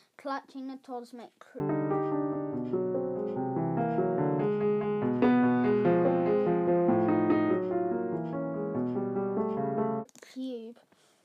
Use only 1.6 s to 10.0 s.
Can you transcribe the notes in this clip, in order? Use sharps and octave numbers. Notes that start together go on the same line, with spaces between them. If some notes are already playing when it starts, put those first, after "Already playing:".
Already playing: D3 G3
D#4
G4
D4
D4
B2
F#3
C4
G#3
C3
E3
A#3
F#3
D3
G#3
G#3
G#3
B2
B3
B2
G#3
F3
C4
G#3
F3
F3
A2
D#4
D#4
F#3
F4
A#3
E3
C#4
G#3
B2
G3
G3
A3
C#3
A3